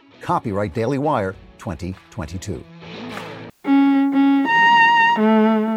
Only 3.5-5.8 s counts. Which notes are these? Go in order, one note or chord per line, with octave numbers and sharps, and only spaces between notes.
C#4
C#4
A#5
A3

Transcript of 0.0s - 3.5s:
Copyright Daily Wire 2022.